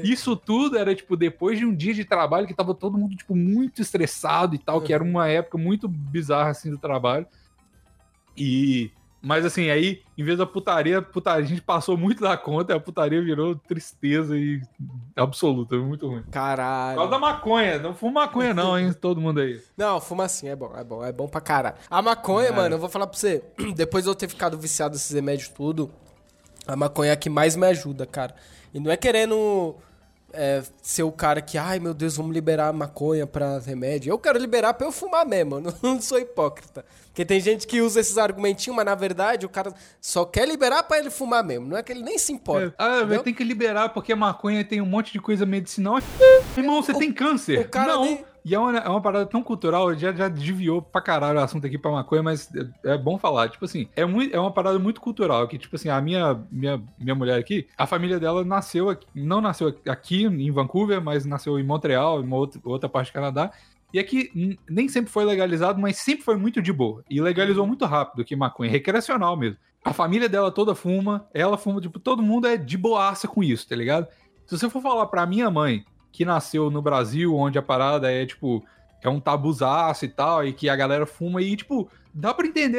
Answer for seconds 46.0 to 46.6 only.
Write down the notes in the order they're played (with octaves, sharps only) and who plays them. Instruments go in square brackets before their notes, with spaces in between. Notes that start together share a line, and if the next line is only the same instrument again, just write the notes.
[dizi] C5